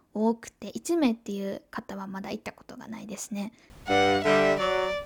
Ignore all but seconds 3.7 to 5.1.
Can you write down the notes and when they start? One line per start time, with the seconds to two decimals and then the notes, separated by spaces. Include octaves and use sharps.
3.88 G2 F#5
4.24 D3 G3 E5
4.59 F#3 D5